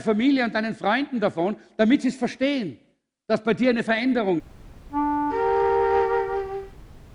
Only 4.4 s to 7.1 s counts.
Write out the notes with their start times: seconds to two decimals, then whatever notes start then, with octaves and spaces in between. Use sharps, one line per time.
4.92 D4
5.32 G4 A#4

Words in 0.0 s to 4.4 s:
Familie und deinen Freunden davon, damit sie es verstehen, dass bei dir eine Veränderung